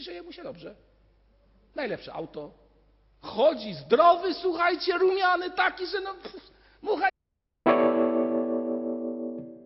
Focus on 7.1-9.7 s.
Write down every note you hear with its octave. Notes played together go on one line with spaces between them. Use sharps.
B3 E4 G4 A4 C#5 D5